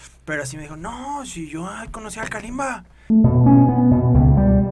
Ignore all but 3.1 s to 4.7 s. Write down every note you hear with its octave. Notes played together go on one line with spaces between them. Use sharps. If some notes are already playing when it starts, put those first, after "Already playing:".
Already playing: A3
B2
C#4
B3
B2
C#2
G3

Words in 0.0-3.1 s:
Pero así me dijo, no, si yo ay, conocí al Kalimba.